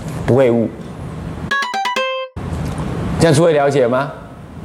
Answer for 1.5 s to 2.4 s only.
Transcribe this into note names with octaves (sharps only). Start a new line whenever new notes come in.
C#5
B5
G5
B5
C5